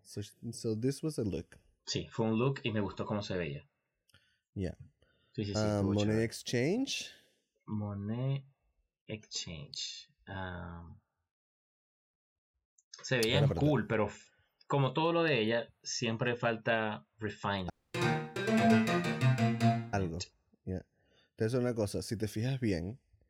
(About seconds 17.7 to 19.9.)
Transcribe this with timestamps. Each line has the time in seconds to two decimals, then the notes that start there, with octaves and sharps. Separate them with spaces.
17.94 F3
18.01 D#2 D#3
18.36 G3
18.47 A3
18.57 G2 G3
18.70 A2 A3
18.87 F2 F3
19.04 D#2 D#3
19.21 C3
19.38 A#2
19.60 A#2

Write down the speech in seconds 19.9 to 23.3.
Algo. Te decir una cosa. Si te fijas bien,